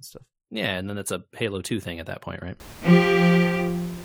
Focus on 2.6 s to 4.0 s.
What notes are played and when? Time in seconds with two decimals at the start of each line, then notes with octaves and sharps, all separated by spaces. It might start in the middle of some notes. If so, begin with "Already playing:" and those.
2.82 F3 G4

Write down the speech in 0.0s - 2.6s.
stuff. Yeah, and then it's a Halo 2 thing at that point, right?